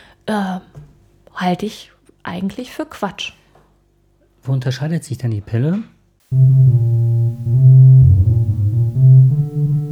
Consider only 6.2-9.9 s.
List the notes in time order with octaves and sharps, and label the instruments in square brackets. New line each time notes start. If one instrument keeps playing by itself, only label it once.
[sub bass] C3
C3
A#2
A#2
C3
F2
G2
G#2
A#2
G#2
A#2
C3
D3
D3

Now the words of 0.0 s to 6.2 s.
äh, halte ich eigentlich für Quatsch. Wo unterscheidet sich denn die Pille?